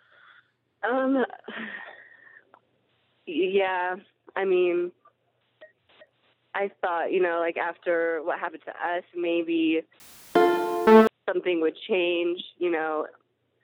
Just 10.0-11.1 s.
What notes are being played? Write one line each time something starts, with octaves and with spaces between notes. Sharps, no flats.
F4 A4
A3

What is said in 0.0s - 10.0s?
Um, yeah, I mean, I thought, you know, like after what happened to us, maybe